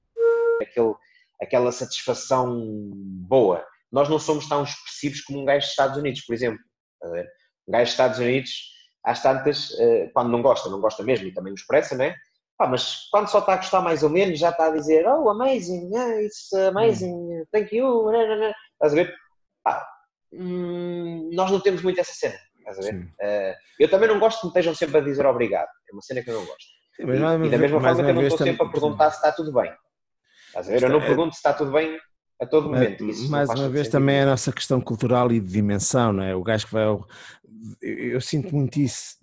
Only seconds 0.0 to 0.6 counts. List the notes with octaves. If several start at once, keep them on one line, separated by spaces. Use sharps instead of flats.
A#4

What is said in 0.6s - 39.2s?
Aquele, aquela satisfação boa. Nós não somos tão expressivos como um gajo dos Estados Unidos, por exemplo. Um gajo dos Estados Unidos, às tantas, quando não gosta, não gosta mesmo e também nos expressa, não é? Ah, mas quando só está a gostar mais ou menos, já está a dizer, oh, amazing, it's amazing, thank you, estás a ver? Ah, hum, nós não temos muito essa cena. Estás a ver? Uh, eu também não gosto que me estejam sempre a dizer obrigado. É uma cena que eu não gosto. Sim, e, e, da mesma forma que eu não estou sempre a perguntar se está tudo bem. Estás a ver? Eu não é- pergunto se está tudo bem a todo momento. Isso mais uma vez sentido. também é a nossa questão cultural e de dimensão, não é? O gajo que vai ao. Eu, eu sinto muito isso.